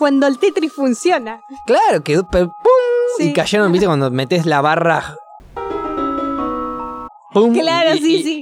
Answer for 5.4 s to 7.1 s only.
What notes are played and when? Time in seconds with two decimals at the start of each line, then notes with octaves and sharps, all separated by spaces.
5.56 G4 A#4 E6
5.70 E4 G#4
5.77 E6
5.84 D#4 G4
5.97 C#4 E4 E6
6.17 C#4 E4 E6
6.38 B3 D#4 C#6
6.58 E6
6.80 A#5